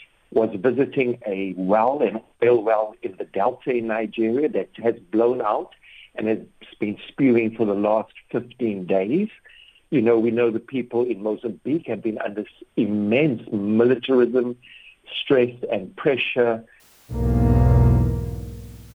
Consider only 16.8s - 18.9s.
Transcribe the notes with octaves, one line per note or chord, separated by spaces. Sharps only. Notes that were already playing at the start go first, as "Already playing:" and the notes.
B1 E2 G#2 A#3